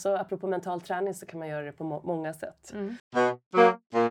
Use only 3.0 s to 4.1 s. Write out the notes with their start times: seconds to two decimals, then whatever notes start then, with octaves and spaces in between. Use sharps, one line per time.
3.14 B2
3.54 F#3 A#3
3.93 A#2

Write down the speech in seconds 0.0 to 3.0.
Så apropå mental träning så kan man göra det på må- många sätt.